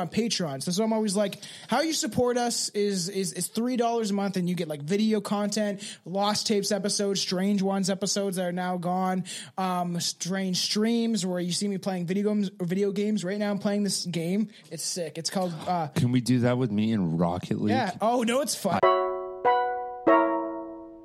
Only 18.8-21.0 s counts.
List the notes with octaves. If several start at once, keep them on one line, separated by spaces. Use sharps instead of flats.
F#4 C#5 E5 B5
B4 F#5 B5
E4 A#4 C#5 E5 A#5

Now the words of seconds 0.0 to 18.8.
on Patreon. So, so I'm always like, how you support us is is is three dollars a month, and you get like video content, lost tapes episodes, strange ones episodes that are now gone, um, strange streams where you see me playing video games. Video games right now. I'm playing this game. It's sick. It's called. Uh, Can we do that with me in Rocket League? yeah. Oh no, it's funny.